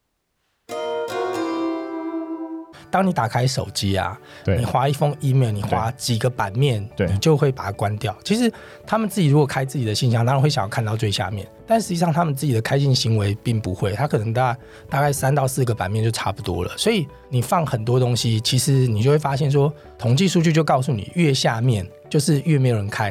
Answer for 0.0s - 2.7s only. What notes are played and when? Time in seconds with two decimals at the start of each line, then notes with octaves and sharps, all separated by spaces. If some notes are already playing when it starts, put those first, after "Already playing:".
0.69 F4 A#4 D#5
1.08 F4 F#4 C5
1.33 D2 E4 G4 C5